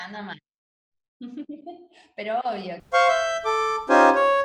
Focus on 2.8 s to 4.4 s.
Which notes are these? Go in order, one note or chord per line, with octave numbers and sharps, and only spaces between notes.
C5 F5 C6 C#6
E5 G6
A4 D6
C#4 D#4 F4 G4 C5 G#5
C#5